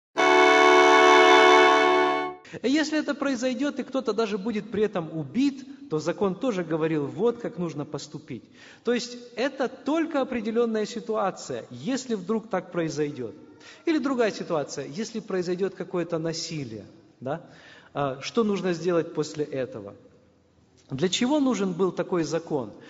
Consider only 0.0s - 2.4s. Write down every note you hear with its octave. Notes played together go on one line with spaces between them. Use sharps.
D2 E4 F#4 A4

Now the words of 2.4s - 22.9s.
И если это произойдет, и кто-то даже будет при этом убит, то закон тоже говорил, вот как нужно поступить. То есть это только определенная ситуация, если вдруг так произойдет. Или другая ситуация, если произойдет какое-то насилие, да? А, что нужно сделать после этого? Для чего нужен был такой закон?